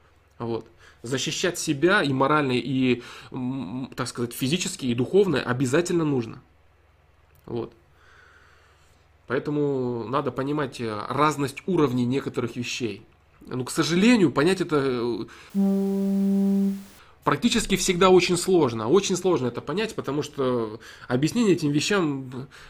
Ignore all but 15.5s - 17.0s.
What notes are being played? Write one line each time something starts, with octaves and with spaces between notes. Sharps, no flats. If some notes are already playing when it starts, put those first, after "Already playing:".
G3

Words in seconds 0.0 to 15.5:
Вот защищать себя и морально, и, так сказать, физически, и духовно обязательно нужно. Вот. Поэтому надо понимать э, разность уровней некоторых вещей. Ну, к сожалению, понять это э,